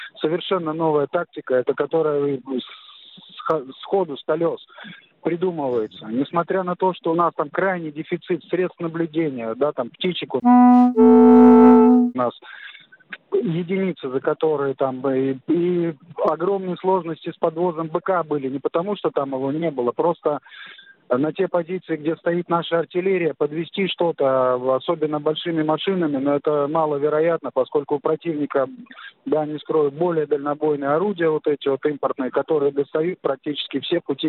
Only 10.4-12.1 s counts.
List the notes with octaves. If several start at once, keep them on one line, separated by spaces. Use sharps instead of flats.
B3
B3 A4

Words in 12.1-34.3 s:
нас единицы, за которые там и, и огромные сложности с подвозом БК были, не потому что там его не было, просто на те позиции, где стоит наша артиллерия, подвести что-то, особенно большими машинами, но это маловероятно, поскольку у противника, да, не скрою, более дальнобойные орудия, вот эти вот импортные, которые достают практически все пути